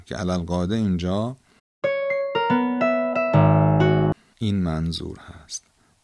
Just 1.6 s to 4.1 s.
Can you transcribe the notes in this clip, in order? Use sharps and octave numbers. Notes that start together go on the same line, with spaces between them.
C#5
C7
A#4
B3
E5
E5
G#1
F#4